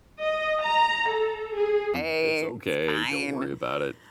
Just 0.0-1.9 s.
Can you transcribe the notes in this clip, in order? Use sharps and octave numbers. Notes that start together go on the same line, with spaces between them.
D#5
A#5
A4
G#4